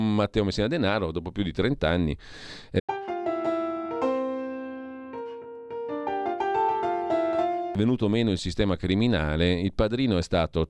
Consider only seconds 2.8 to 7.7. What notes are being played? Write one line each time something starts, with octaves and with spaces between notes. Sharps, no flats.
G4 G5
F4 F5
E4 E5
E4 E5
A#4
C4 C5
A#4
A#4
A#4
D4 D5
G4 G5
F4 F5
G4 G5
A4 A5
G4 G5
F4 F5
E4 E5
E5
F4 F5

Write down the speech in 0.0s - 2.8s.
Matteo Messina Denaro dopo più di 30 anni, è